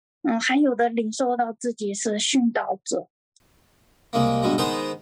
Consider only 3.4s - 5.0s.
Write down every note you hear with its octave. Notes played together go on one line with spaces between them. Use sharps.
C2 G#3 A#3
G2 B2 G#3
D#3 G#3 B3 C5 A#5